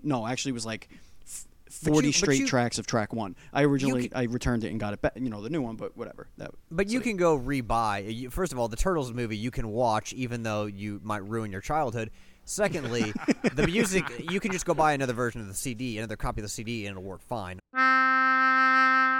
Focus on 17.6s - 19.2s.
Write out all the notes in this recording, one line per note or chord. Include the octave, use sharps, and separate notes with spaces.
C4